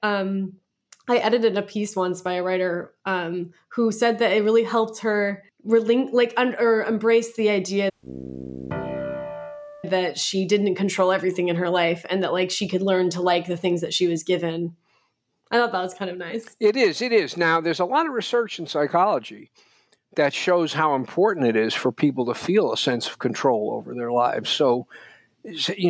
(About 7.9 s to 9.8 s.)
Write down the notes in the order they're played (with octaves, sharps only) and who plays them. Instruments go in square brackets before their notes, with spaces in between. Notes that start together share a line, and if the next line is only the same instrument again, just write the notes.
[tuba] C2
[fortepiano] A1 [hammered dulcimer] D5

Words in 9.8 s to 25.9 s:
that she didn't control everything in her life and that like she could learn to like the things that she was given i thought that was kind of nice It is. It is. Now, there's a lot of research in psychology that shows how important it is for people to feel a sense of control over their lives. So, you